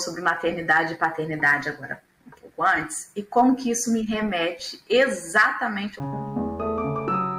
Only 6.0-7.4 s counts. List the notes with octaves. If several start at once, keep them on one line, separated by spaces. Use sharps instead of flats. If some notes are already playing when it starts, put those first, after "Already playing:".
Already playing: C#3
G#3
E2
A3 D#6
D6
C#3
D6
F#3 E6
D#6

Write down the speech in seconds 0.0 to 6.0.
sobre maternidade e paternidade agora um pouco antes e como que isso me remete exatamente